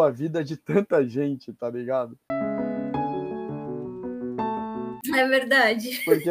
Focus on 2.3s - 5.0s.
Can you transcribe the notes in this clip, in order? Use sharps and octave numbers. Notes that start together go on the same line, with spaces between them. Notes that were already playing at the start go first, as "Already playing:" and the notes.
Already playing: C#3 E5
G#3
B3
C#3
D3 G#5
F#3
A3
D3
B2
F#3
B3
B2
A3 A5
A3
B2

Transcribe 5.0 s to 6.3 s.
É verdade. Porque,